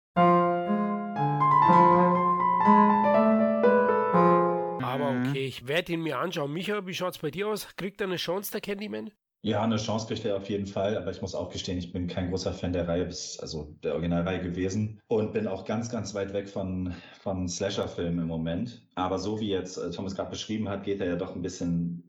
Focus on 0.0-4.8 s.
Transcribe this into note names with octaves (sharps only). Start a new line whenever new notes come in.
F3 F5
G#3
D3 G#5
C6
B5
F3 A5
B5
C6
B5
A5
G#3 B5
A5
D5
A3 E5
D5
G#3 B4
A4
F3 G#4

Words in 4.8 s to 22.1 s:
Aber okay, ich werde ihn mir anschauen. Micha, wie schaut's bei dir aus? Kriegt er eine Chance, der Candyman? Ja, eine Chance kriegt er auf jeden Fall, aber ich muss auch gestehen, ich bin kein großer Fan der Reihe, also der Originalreihe gewesen und bin auch ganz, ganz weit weg von, von Slasher-Filmen im Moment. Aber so wie jetzt äh, Thomas gerade beschrieben hat, geht er ja doch ein bisschen